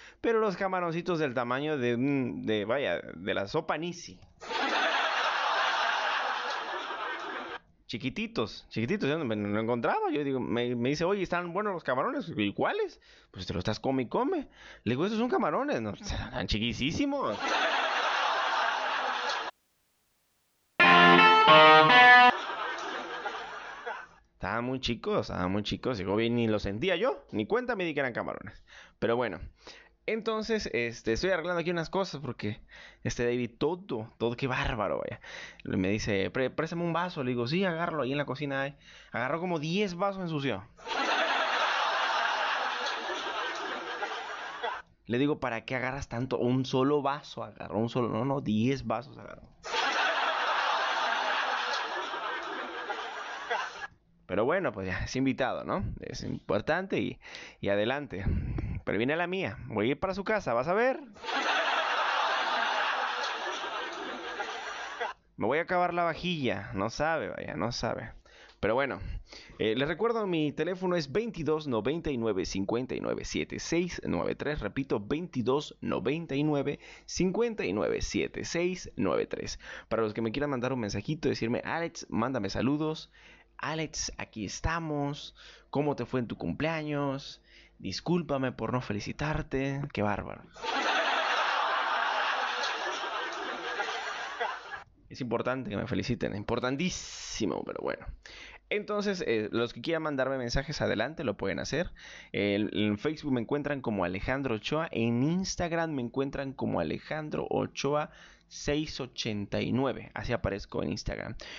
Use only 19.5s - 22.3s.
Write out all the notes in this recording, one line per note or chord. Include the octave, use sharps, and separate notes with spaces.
F2 F4
A4
D#3
B3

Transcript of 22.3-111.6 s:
Estaban muy chicos, estaban muy chicos. Llegó bien, ni lo sentía yo, ni cuenta me di que eran camarones. Pero bueno, entonces, este, estoy arreglando aquí unas cosas porque este David, todo, todo, qué bárbaro, vaya. Me dice, préstame un vaso. Le digo, sí, agárralo ahí en la cocina. Agarró como 10 vasos ensució. Le digo, ¿para qué agarras tanto? Un solo vaso agarró, un solo, no, no, 10 vasos agarró. Pero bueno, pues ya es invitado, ¿no? Es importante y, y adelante. Pero viene la mía. Voy a ir para su casa, ¿vas a ver? Me voy a acabar la vajilla. No sabe, vaya, no sabe. Pero bueno, eh, les recuerdo, mi teléfono es 22 99 59 76 93. Repito, 22 99 59 76 93. Para los que me quieran mandar un mensajito, decirme, Alex, mándame saludos. Alex, aquí estamos. ¿Cómo te fue en tu cumpleaños? Discúlpame por no felicitarte. Qué bárbaro. Es importante que me feliciten, importantísimo, pero bueno. Entonces, eh, los que quieran mandarme mensajes adelante lo pueden hacer. en Facebook me encuentran como Alejandro Ochoa. En Instagram me encuentran como Alejandro Ochoa 689. Así aparezco en Instagram.